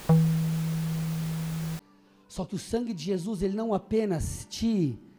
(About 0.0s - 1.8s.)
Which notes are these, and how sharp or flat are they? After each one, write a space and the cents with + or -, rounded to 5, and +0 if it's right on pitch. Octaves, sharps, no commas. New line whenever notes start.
E3 -35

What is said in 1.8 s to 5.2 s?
Só que o sangue de Jesus, ele não apenas te